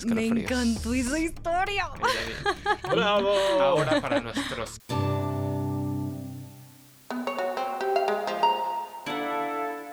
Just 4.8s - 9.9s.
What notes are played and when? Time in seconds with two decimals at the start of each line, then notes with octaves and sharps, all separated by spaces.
4.89 G2 C3 D4 A5
7.10 B3
7.27 C#5
7.38 F#4
7.57 C4
7.81 G4
7.96 F5
8.08 G#3
8.27 F3
8.43 A#5
9.06 D4 E4 A4 F5 F#5